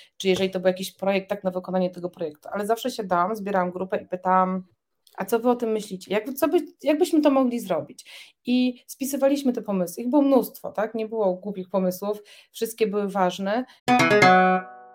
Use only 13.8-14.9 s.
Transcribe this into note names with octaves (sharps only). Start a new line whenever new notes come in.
B3
E3
G#3
F#3